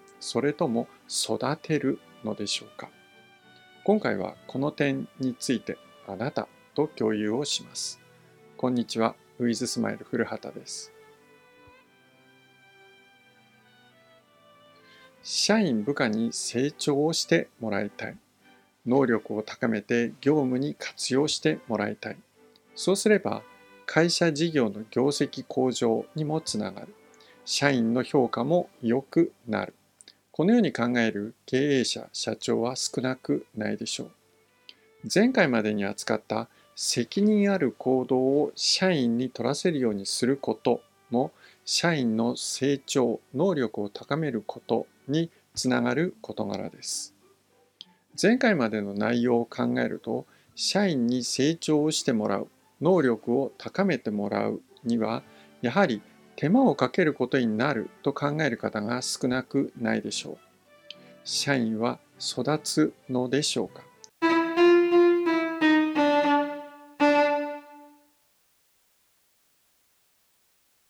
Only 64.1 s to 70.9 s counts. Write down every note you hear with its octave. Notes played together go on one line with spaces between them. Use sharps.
E4
F4
F4
E4
D#4
D4
D4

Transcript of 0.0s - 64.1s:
それとも育てるのでしょうか？今回はこの点についてあなたと共有をします。こんにちはウィズスマイル古畑です。社員部下に成長をしてもらいたい。能力を高めて業務に活用してもらいたい。そうすれば会社事業の業績向上にもつながる。社員の評価も良くなる。このように考える経営者社長は少なくないでしょう。前回までに扱った責任ある行動を社員に取らせるようにすることも社員の成長能力を高めることにつながる事柄です。前回までの内容を考えると社員に成長をしてもらう能力を高めてもらうにはやはり手間をかけることになると考える方が少なくないでしょう。社員は育つのでしょうか？